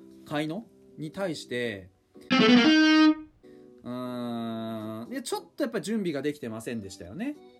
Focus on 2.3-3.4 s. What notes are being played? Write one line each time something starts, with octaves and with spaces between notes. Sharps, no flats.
C4
A3
B3
A#3
D#4